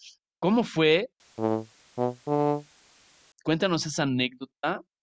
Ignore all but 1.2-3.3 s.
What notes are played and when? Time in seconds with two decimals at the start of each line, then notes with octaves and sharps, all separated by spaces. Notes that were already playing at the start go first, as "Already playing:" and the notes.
1.39 A2
1.98 B2
2.27 D3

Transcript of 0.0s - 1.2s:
¿cómo fue?